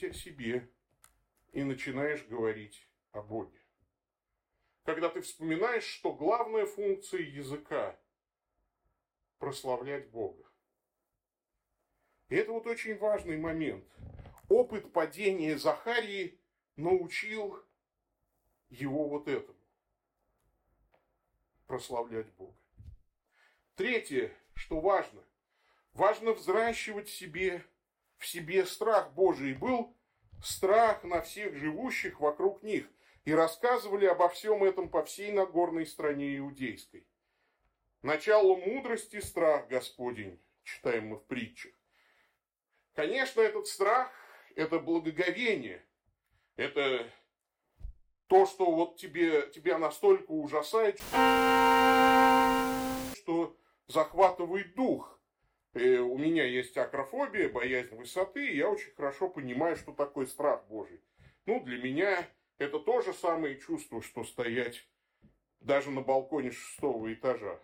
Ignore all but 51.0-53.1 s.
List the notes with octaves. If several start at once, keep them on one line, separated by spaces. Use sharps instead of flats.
C4 A#4 A#5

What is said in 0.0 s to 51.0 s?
о себе и начинаешь говорить о Боге. Когда ты вспоминаешь, что главная функция языка– прославлять Бога. И это вот очень важный момент. Опыт падения Захарии научил его вот этому. Прославлять Бога. Третье, что важно. Важно взращивать в себе, в себе страх Божий. Был страх на всех живущих вокруг них. И рассказывали обо всем этом по всей Нагорной стране иудейской. Начало мудрости– страх Господень, читаем мы в притчах. Конечно, этот страх– это благоговение. Это то, что вот тебе, тебя настолько ужасает,